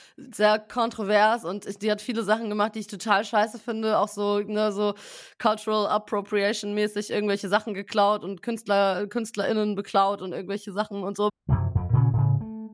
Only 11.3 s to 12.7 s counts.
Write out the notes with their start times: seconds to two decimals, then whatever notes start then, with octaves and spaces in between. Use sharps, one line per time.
11.49 F#2 C3 E3 F3
11.75 F2
11.93 A#2 C#3 C#4
12.13 A2 C#3
12.41 A3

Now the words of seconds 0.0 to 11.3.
sehr kontrovers und ich- die hat viele Sachen gemacht, die ich total scheiße finde. Auch so, ne, so Cultural Appropriation mäßig irgendwelche Sachen geklaut und Künstler, KünstlerInnen beklaut und irgendwelche Sachen und so,